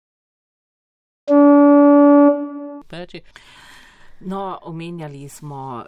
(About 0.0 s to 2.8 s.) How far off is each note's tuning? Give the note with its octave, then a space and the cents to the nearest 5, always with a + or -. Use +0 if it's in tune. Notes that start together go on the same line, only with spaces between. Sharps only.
D4 -35